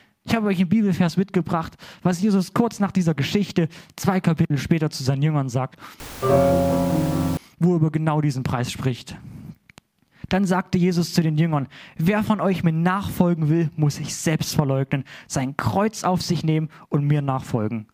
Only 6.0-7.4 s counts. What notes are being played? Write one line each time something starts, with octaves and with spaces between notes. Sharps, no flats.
C3
F2 C#3
F2
F2
D#3
F2